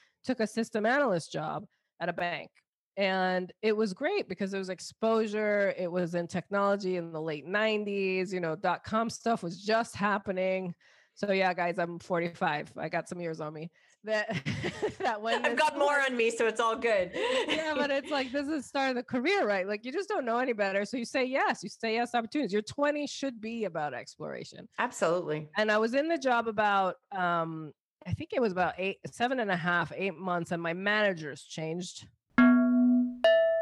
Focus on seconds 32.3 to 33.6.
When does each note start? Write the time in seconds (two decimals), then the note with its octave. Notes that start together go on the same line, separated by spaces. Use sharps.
32.38 B3
33.24 E5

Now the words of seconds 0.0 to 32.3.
took a system analyst job at a bank. And it was great because it was exposure. It was in technology in the late 90s. You know, dot com stuff was just happening. So yeah, guys, I'm 45. I got some years on me. That that when I've got more on me, so it's all good. yeah, but it's like this is the start of the career, right? Like you just don't know any better. So you say yes, you say yes opportunities. Your 20 should be about exploration. Absolutely. And I was in the job about um, I think it was about eight, seven and a half, eight months, and my managers changed.